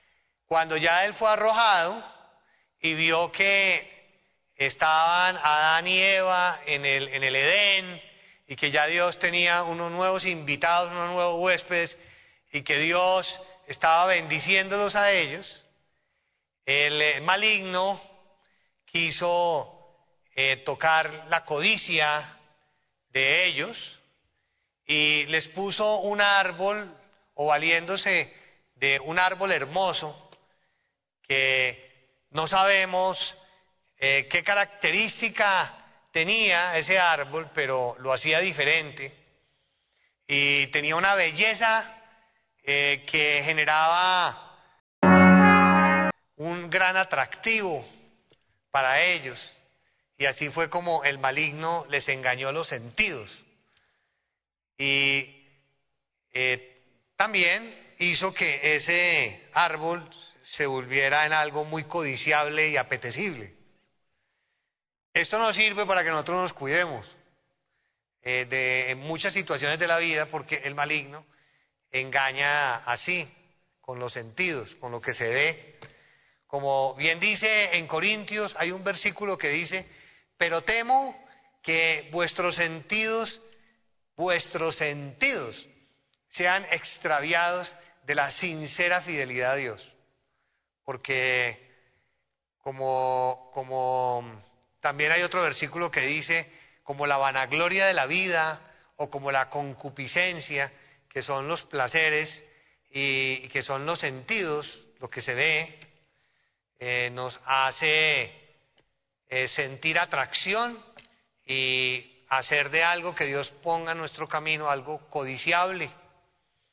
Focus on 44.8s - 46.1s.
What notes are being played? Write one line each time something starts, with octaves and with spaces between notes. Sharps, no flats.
F#2 F#4
G#4
D#4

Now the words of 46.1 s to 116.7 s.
un gran atractivo para ellos. Y así fue como el maligno les engañó los sentidos. Y eh, también hizo que ese árbol se volviera en algo muy codiciable y apetecible. Esto nos sirve para que nosotros nos cuidemos eh, de en muchas situaciones de la vida porque el maligno engaña así, con los sentidos, con lo que se ve. Como bien dice en Corintios, hay un versículo que dice, pero temo que vuestros sentidos, vuestros sentidos sean extraviados de la sincera fidelidad a Dios. Porque como, como también hay otro versículo que dice, como la vanagloria de la vida o como la concupiscencia, que son los placeres y, que son los sentidos, lo que se ve, eh, nos hace eh, sentir atracción y hacer de algo que Dios ponga en nuestro camino algo codiciable